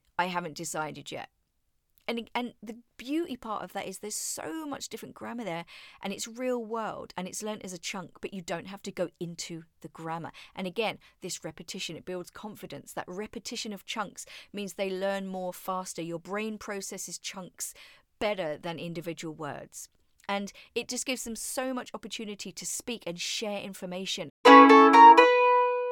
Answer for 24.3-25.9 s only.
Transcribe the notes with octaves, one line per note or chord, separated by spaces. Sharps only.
C#4 E4 A4 B4 B5
A4 A5
A#4 A#5
B4 B5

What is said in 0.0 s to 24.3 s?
I haven't decided yet. And and the beauty part of that is there's so much different grammar there and it's real world and it's learnt as a chunk but you don't have to go into the grammar. And again this repetition it builds confidence. That repetition of chunks means they learn more faster. Your brain processes chunks better than individual words and it just gives them so much opportunity to speak and share information.